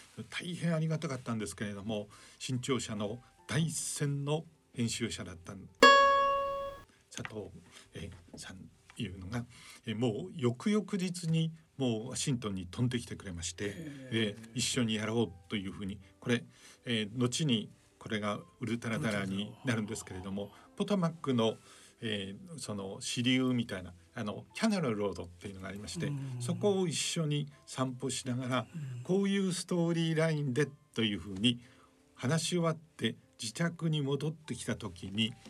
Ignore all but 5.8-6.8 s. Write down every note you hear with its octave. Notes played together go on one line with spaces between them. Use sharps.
C#5